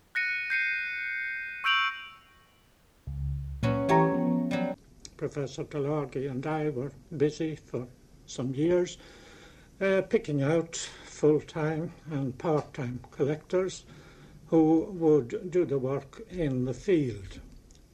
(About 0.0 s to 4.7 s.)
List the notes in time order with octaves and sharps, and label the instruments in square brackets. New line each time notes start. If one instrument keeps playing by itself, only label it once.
[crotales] F#6 A#6 C#7 D#7
G6 C7 C#7 D#7
C#6 E6 G6 D7 F7 F#7
[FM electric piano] C#2
[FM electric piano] A#2 [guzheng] F#3 C#4 B4
[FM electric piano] E3 G4 A#5 [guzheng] A3 C#5
[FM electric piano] F3 B3
[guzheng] F#3 G3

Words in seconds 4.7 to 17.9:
Professor Delargy and I were busy for some years uh, picking out full time and part time collectors who would do the work in the field.